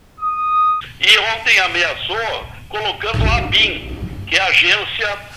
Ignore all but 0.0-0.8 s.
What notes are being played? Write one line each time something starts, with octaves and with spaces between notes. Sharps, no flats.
D#6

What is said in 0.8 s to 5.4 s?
e ontem ameaçou colocando a ABIN, que é a agência